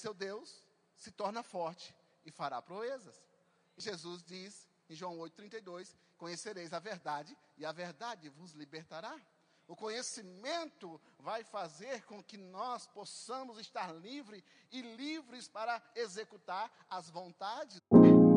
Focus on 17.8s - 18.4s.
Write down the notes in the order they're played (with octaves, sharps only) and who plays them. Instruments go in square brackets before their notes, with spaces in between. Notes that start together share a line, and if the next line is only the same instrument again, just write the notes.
[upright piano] A#2 F3 G#3 C4 D#4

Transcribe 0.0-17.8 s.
seu Deus se torna forte e fará proezas. Jesus diz em João 8,32: Conhecereis a verdade, e a verdade vos libertará. O conhecimento vai fazer com que nós possamos estar livres e livres para executar as vontades